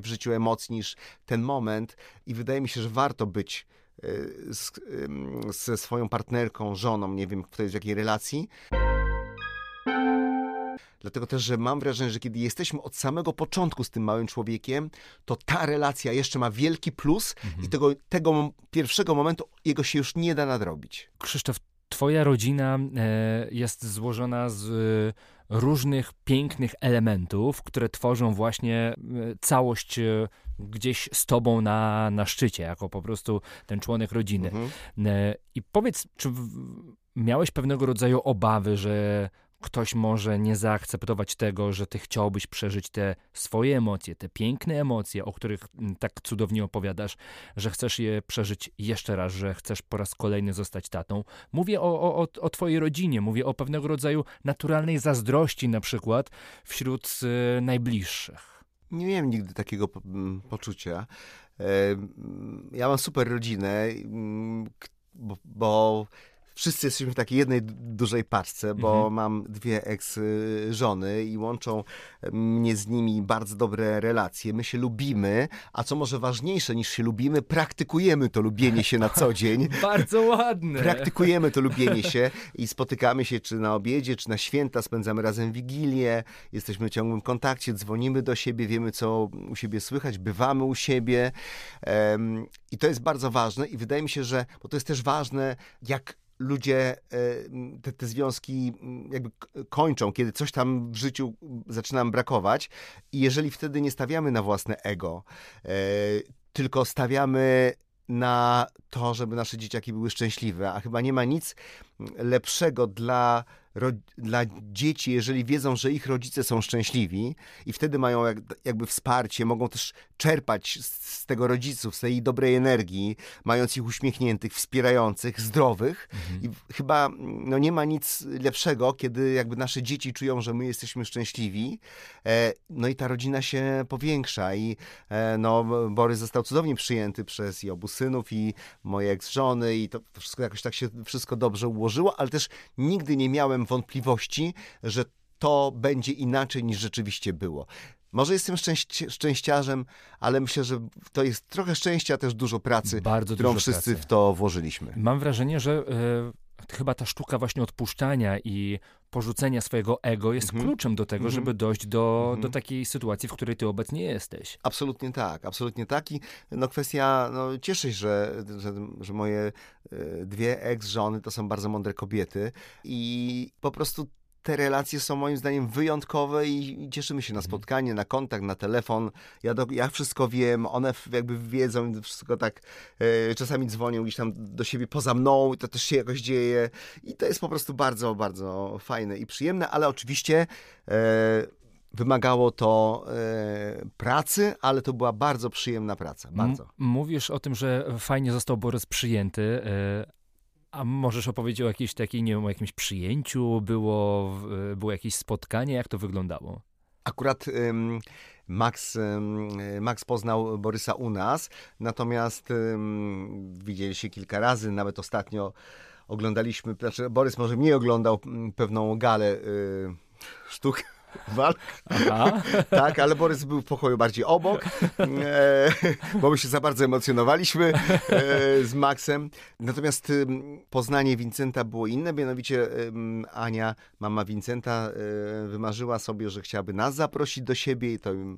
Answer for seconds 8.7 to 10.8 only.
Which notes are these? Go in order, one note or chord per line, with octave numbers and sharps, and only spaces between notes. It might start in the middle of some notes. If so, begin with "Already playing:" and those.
G#1 A#4 C5 G6 B6
D#6 G#6
C4 A4 F#5 G5